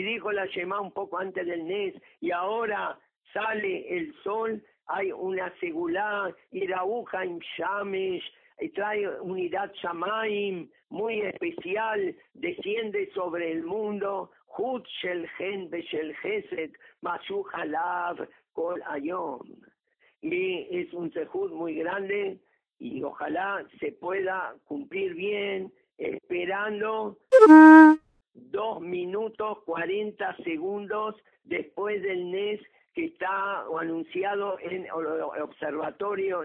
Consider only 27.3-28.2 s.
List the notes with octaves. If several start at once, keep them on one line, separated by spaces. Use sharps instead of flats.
C5
A4
D#4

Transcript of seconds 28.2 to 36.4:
dos minutos cuarenta segundos después del NES que está anunciado en el Observatorio